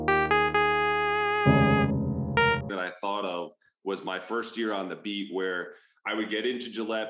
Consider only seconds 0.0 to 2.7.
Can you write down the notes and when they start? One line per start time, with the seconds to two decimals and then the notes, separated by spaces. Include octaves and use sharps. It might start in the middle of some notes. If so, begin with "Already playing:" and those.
Already playing: D#2 D#3 A#3 F4
0.08 G4
0.31 G#4
0.54 G#4
1.46 F1 D#2 C#3 G#3
2.37 A#4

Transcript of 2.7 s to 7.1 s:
that I thought of was my first year on the beat, where I would get into Gillette.